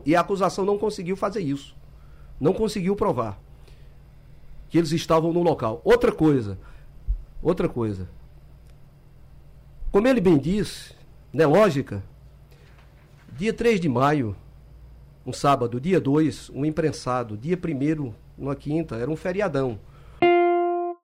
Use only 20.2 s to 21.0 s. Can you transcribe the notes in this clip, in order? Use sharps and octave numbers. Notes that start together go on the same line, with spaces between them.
F4